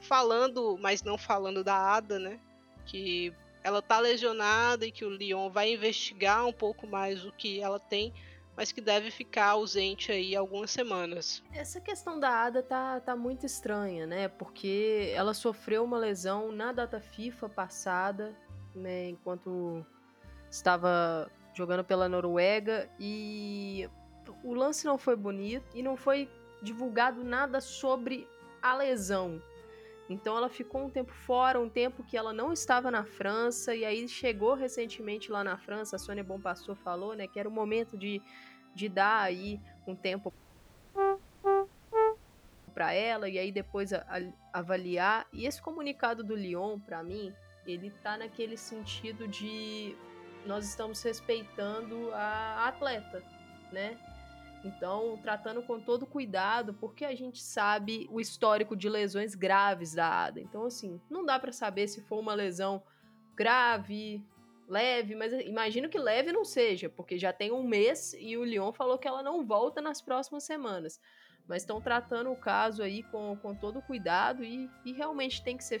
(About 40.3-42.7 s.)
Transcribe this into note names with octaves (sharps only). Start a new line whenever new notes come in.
G4
G4
A4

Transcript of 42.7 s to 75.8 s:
para ela, e aí depois a, a, avaliar. E esse comunicado do Lyon, para mim, ele tá naquele sentido de nós estamos respeitando a atleta, né? Então, tratando com todo cuidado, porque a gente sabe o histórico de lesões graves da Ada. Então, assim, não dá para saber se foi uma lesão grave, leve, mas imagino que leve não seja, porque já tem um mês e o Lyon falou que ela não volta nas próximas semanas mas estão tratando o caso aí com, com todo cuidado e, e realmente tem que ser